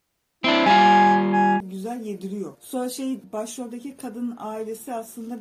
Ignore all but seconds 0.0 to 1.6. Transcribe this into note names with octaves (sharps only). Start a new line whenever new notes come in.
C4 D4 E4
G3 F4 G#5
G#5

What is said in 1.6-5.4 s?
güzel yediriyor. Sonra şey başroldeki kadın ailesi aslında